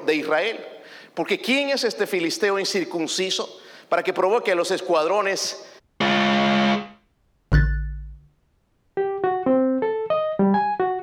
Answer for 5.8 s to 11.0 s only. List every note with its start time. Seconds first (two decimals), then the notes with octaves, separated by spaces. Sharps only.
6.01 G#3 F4
7.52 A1 D3 F#6 A6
8.97 G4
9.24 F#4
9.46 C4
9.82 A4
10.10 D#5
10.39 G3
10.54 G#5
10.80 F#4